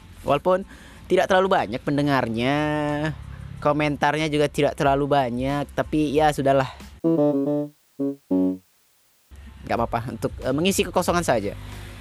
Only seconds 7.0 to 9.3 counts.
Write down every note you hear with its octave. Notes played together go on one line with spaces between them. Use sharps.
E3
D3
C#3
D3
C#3
F#2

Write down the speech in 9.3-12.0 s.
nggak apa-apa untuk uh, mengisi kekosongan saja.